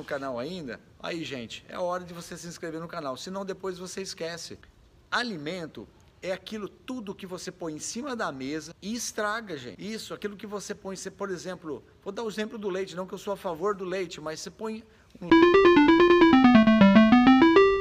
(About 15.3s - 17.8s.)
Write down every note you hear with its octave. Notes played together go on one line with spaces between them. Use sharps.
E4
F4
G4
F4
D4
E4
F4
F4
E4
C4
B3
A3
A3
G3
A3
B3
C4
E4
G4